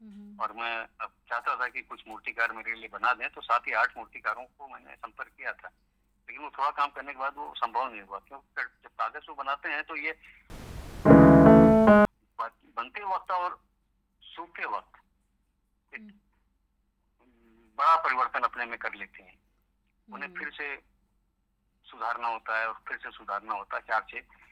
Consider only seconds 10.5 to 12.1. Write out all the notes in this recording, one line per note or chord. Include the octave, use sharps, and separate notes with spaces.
D2 C#3 E3 G#3
A3
G#3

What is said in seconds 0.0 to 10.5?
और मैं चाहता था कि कुछ मूर्तिकार मेरे लिए बना दें तो साथ ही आठ मूर्तिकारों को मैंने संपर्क किया था लेकिन वो थोड़ा काम करने के बाद वो संभव नहीं हुआ क्योंकि जब कागज़ को बनाते हैं तो ये